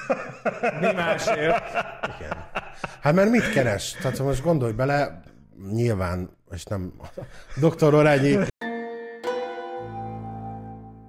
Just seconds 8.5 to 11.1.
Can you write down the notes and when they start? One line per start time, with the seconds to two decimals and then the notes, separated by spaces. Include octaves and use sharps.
8.61 A#3 A6 A#6
9.24 B3 F4 B4 F5 G5
9.79 A1